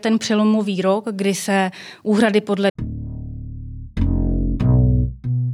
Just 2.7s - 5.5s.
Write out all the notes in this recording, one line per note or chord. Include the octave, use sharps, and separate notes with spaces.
D1
F1 C#4
B1 G#2
B2